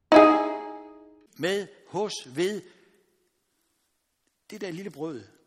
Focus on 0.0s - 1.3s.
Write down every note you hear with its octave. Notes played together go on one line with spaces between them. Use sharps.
D#4 E4 G#4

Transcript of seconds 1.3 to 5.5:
med, hos, ved, det der lille brød